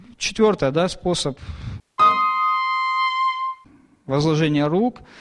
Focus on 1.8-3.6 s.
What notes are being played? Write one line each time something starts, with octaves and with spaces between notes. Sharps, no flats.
C6 D#6